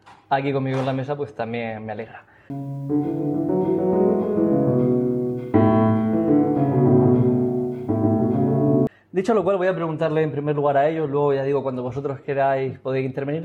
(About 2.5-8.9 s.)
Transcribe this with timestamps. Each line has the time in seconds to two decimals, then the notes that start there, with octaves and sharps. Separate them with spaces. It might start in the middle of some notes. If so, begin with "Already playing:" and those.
Already playing: C#3
2.89 D3
3.04 E3
3.19 D3
3.34 E3
3.49 F#3
3.63 E3
3.78 F#3
3.93 G#3
4.07 A3
4.22 G#3
4.36 E3
4.51 C#3
4.66 B2
5.54 A2
6.13 E3
6.28 D3
6.42 D3
6.56 C#3
6.72 B2
6.86 A2
7.02 B2
7.16 B2
7.89 A2
8.03 A2
8.18 B2
8.34 C#3
8.48 A3
8.58 D3
8.68 B2